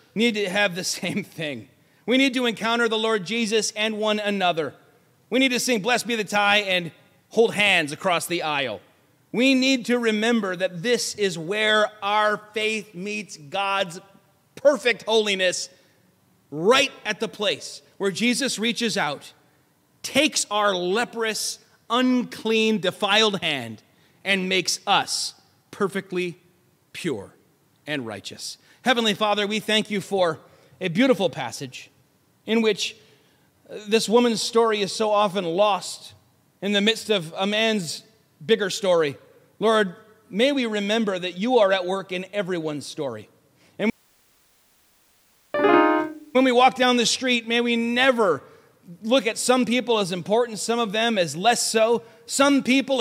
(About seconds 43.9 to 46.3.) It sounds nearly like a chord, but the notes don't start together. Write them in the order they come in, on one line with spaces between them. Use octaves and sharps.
D5 D4 G#4 F4 D#4